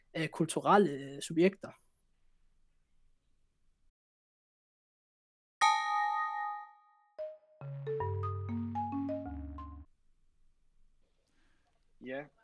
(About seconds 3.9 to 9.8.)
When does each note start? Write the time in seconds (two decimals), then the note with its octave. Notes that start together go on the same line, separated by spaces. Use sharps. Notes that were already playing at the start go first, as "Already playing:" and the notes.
5.61 G#5 A5 D#6 A#6
7.19 D#5
7.61 C#3
7.87 A4
8.00 G2
8.23 D#6
8.49 A#3
8.75 G#5
8.92 C#4
9.09 D#5
9.26 D2
9.58 C6